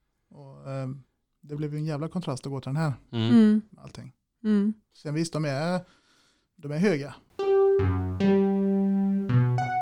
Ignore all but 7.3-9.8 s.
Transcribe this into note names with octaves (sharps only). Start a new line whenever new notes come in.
G4
F#2
G3
B2
F#5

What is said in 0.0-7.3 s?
Och, eh, det blev ju en jävla kontrast att gå till den här. Mm. Mm. Allting. Mm. Sen visst, de är, de är höga.